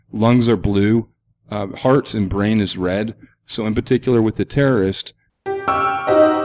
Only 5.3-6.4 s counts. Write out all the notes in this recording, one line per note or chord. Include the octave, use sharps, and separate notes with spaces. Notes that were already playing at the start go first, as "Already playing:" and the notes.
G4
G5 C#6 E6 F6
D#4 F#4 G4 C5 D#5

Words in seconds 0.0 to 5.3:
Lungs are blue, uh, heart and brain is red. So in particular with the terrorist,